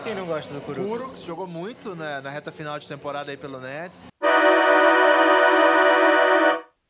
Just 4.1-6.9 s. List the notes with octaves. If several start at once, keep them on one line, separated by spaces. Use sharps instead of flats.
D#4 E4 F#4 B4 D5 D#5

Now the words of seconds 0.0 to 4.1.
Quem não gosta do Kuruks? Kuruks jogou muito né, na reta final de temporada aí pelo Nets.